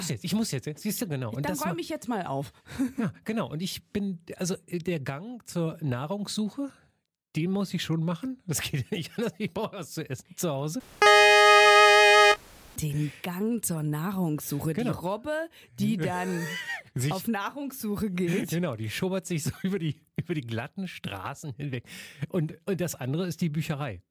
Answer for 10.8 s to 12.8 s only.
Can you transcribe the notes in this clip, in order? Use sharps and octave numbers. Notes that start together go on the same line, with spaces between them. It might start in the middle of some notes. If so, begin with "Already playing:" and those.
G#4 D#5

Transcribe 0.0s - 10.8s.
muss jetzt, ich muss jetzt. Siehst du, genau. Und dann räume ich jetzt mal auf. Ja, genau. Und ich bin, also der Gang zur Nahrungssuche, den muss ich schon machen. Das geht ja nicht anders. Ich brauche was zu essen zu Hause.